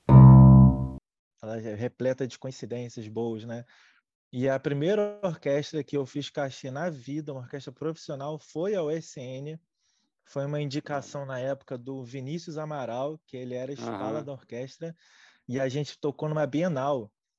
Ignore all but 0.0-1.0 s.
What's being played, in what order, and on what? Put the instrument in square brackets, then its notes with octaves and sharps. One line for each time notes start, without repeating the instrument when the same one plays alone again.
[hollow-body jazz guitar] C2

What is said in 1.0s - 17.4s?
ela é repleta de coincidências boas, né? E a primeira orquestra que eu fiz cachê na vida, uma orquestra profissional, foi a USN. Foi uma indicação na época do Vinícius Amaral, que ele era escala uhum. da orquestra, e a gente tocou numa Bienal.